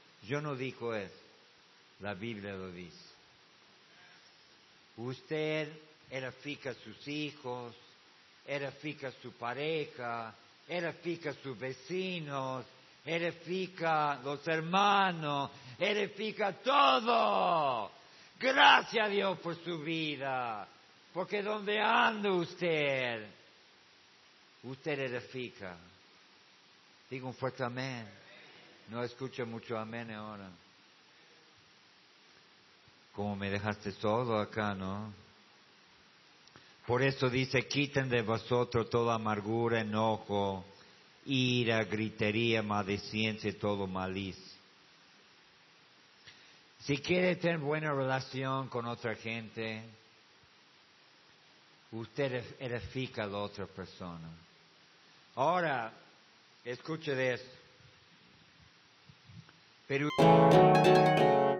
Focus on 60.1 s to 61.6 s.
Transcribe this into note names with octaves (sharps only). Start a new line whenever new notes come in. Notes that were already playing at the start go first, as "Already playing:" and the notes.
Already playing: C6
C#3 E3 A3
D#3 F#3 A3
G#5
D#3 F#3 A3 A5
G#5
F#5
C#3 F#3 A3 D#5